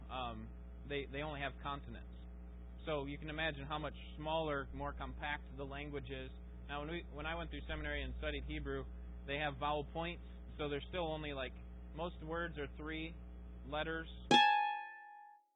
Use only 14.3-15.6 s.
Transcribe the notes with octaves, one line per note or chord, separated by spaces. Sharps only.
G#5 A5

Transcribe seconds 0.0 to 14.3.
um, they they only have consonants. So you can imagine how much smaller, more compact the language is. Now, when we when I went through seminary and studied Hebrew, they have vowel points, so there's still only like most words are three letters,